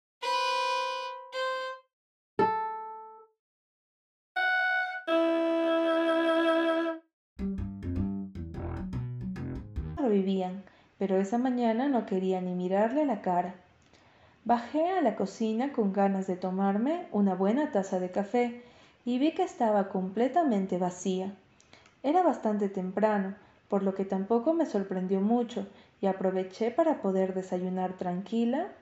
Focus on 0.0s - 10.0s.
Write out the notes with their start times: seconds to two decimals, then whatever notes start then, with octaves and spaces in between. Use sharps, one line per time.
0.22 B4 C5
1.34 C5
2.39 A4
4.36 F#5
5.08 E4
7.39 G3
7.58 G2
7.83 F2
7.96 G2
8.35 E2
8.54 E1
8.77 F#3
8.93 B2
9.21 F#3
9.36 F1
9.55 G#2
9.76 D#2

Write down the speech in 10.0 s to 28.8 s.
revivían, pero esa mañana no quería ni mirarle la cara. Bajé a la cocina con ganas de tomarme una buena taza de café y vi que estaba completamente vacía. Era bastante temprano, por lo que tampoco me sorprendió mucho, y aproveché para poder desayunar tranquila